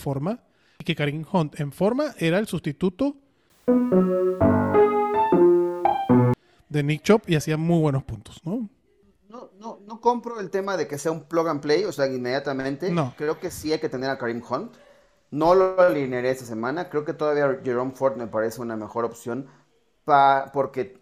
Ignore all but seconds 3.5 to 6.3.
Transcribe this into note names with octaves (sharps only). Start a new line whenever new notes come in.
B3
F#3
G1
G#4
A5
F3
G5
B2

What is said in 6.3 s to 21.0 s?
de Nick Chop y hacía muy buenos puntos, ¿no? No, no, no compro el tema de que sea un plug and play, o sea, inmediatamente. No. Creo que sí hay que tener a Karim Hunt. No lo alinearé esta semana. Creo que todavía Jerome Ford me parece una mejor opción porque